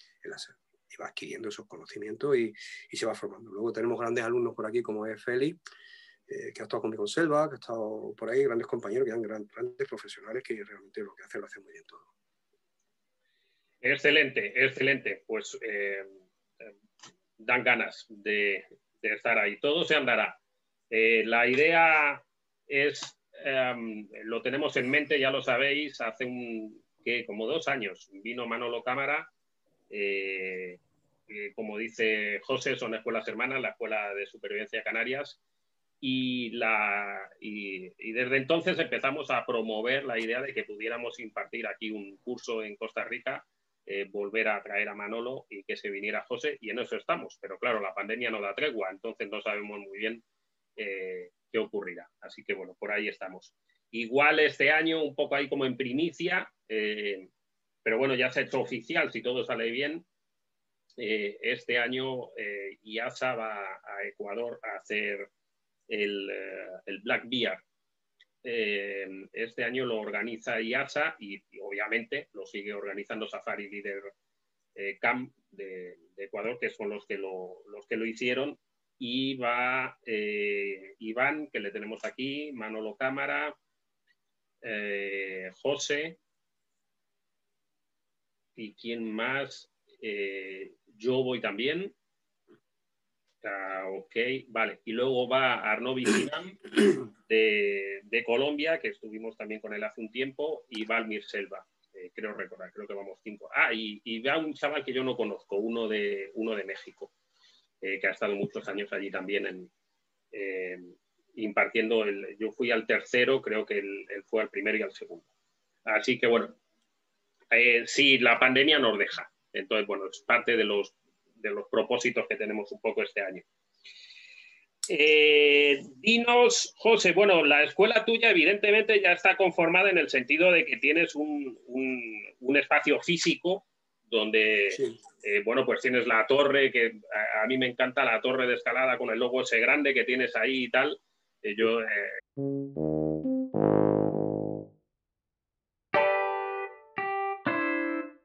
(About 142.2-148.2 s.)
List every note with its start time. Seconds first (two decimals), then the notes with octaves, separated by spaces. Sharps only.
142.37 C#3
142.76 D#2
143.24 C4
143.54 G#1
144.12 G#1
145.94 G4 A4 B4 D5 A5
146.98 G4
147.46 D4 E4 C5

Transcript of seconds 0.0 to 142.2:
en la selva. Y va adquiriendo esos conocimientos y, se va formando. Luego tenemos grandes alumnos por aquí como es Félix, eh, que ha estado conmigo en Selva, que ha estado por ahí, grandes compañeros, que eran grandes profesionales que realmente lo que hacen lo hacen muy bien todo. Excelente, excelente. Pues eh, dan ganas de, estar ahí. Todo se andará. Eh, la idea es Em, lo tenemos en mente, ya lo sabéis, hace un, que como dos años vino Manolo Cámara, eh, como dice José, son escuelas hermanas, la Escuela de Supervivencia Canarias, y, la, y, desde entonces empezamos a promover la idea de que pudiéramos impartir aquí un curso en Costa Rica, eh, volver a traer a Manolo y que se viniera José, y en eso estamos. Pero claro, la pandemia no da tregua, entonces no sabemos muy bien eh, qué ocurrirá. Así que bueno, por ahí estamos. Igual este año, un poco ahí como en primicia, eh, pero bueno, ya se ha hecho oficial, si todo sale bien. Eh, este año eh, IASA va a Ecuador a hacer el, el Black Bear. este año lo organiza IASA y, obviamente lo sigue organizando Safari Leader Camp de, Ecuador, que son los que lo, los que lo hicieron y va eh, Iván, que le tenemos aquí, Manolo Cámara, eh, José, y quién más, eh, yo voy también. Ah, ok, vale. Y luego va Arnaud Vicinam de, de, Colombia, que estuvimos también con él hace un tiempo, y Valmir Selva, creo recordar, creo que vamos cinco. Ah, y, y va un chaval que yo no conozco, uno de, uno de México. Eh, que ha estado muchos años allí también en, eh, impartiendo. El, yo fui al tercero, creo que él, fue al primero y al segundo. Así que bueno, eh, sí, la pandemia nos deja. Entonces, bueno, es parte de los, de los propósitos que tenemos un poco este año. dinos, José, bueno, la escuela tuya evidentemente ya está conformada en el sentido de que tienes un, un espacio físico donde, eh, bueno, pues tienes la torre, que a, mí me encanta la torre de escalada con el logo ese grande que tienes ahí y tal. Eh, yo, eh,